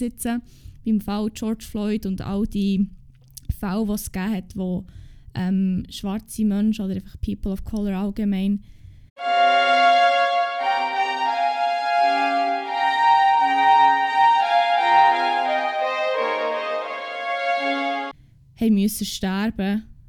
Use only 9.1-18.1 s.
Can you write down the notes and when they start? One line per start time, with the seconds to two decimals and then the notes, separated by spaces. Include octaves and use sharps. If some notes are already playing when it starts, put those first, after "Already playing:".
9.21 C4 G4 C#5 F5
10.60 C4 G4 G5 A#5
10.95 G5 A#5
11.30 F5 G#5
12.00 C#4 G4
12.69 G5 A#5
13.39 C#4 G#4 G5 A#5
14.09 G5 A#5
14.44 F5 G#5
14.79 C4 F4 G#4 G5 A#5
15.13 F5 G#5
15.48 D#5 G5
15.83 C5 D#5
16.18 A#3 D#4 G#4 A#4 C#5
16.53 C5 D#5
16.87 C#5 F5
17.58 C#4 G#4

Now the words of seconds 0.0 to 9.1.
jetzt äh, beim Fall George Floyd und all die Fälle, die es gegeben hat, wo ähm, schwarze Menschen oder einfach People of Color allgemein